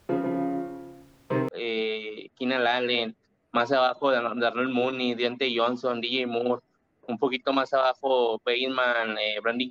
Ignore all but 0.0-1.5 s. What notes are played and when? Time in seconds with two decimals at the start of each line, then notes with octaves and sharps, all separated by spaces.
0.09 C#3 F3
0.24 C#3 F3
1.30 C3 D#3